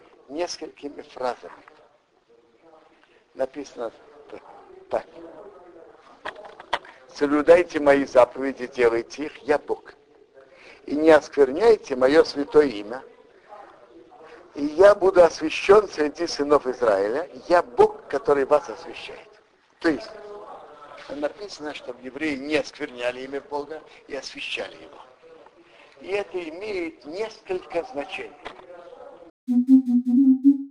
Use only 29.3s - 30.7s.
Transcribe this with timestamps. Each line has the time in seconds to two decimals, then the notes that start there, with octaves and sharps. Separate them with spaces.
29.48 B3
29.68 C4
29.86 B3
30.06 B3
30.16 C#4
30.25 C4
30.44 C#4